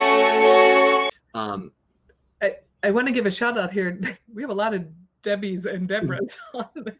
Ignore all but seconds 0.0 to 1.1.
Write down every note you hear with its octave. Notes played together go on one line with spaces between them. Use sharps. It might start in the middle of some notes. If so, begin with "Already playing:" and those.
Already playing: A3 C#4 F#4 A4 C#6
C#4 F#4 A4 C#6